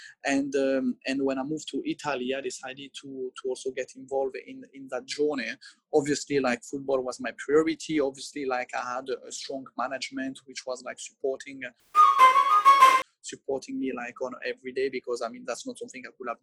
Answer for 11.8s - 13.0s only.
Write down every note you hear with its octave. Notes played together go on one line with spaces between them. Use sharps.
D#6
C#6
C6
C#6
D#6
C#6
C6